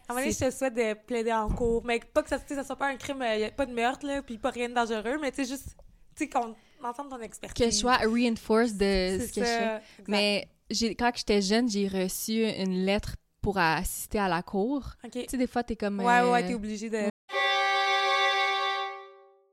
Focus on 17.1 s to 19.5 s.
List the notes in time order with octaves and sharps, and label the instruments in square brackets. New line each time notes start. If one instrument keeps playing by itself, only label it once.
[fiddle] G4 C#5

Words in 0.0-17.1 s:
À un moment donné, je te souhaite de plaider en cours. Mais pas que ça, ça soit pas un crime, euh, pas de meurtre, là, puis pas rien de dangereux, mais tu sais, juste, tu sais, qu'on entende ton expertise. Que je sois reinforce de ce que je fais. exact. Mais quand j'étais jeune, j'ai reçu une lettre pour assister à la cour. OK. Tu sais, des fois, t'es comme... Ouais, euh, ouais, t'es obligé de- ouais.